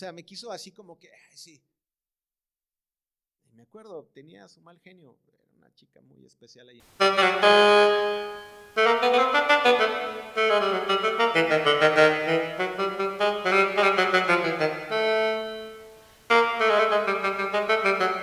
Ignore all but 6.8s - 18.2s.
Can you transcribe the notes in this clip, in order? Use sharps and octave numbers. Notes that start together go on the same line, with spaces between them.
G3
G3
F#3
G#3
A3
A#3
B3
B3
C4
D4
D4
B3
A3
A3
G#3
G3
F#3
G3
A3
A#3
E3
D#3
D3
D#3
D#3
E3
F#3
G3
G3
G#3
F#3
G3
G#3
G3
F#3
F#3
F3
E3
D#3
A3
A#3
A3
G#3
A3
G#3
G3
G3
G3
G#3
A3
G3
F#3